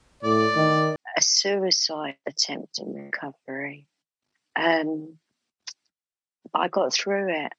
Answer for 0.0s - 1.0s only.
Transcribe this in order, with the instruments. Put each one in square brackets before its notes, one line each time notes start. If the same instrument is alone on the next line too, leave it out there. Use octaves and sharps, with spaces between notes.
[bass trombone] A2 [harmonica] D5
[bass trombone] D#3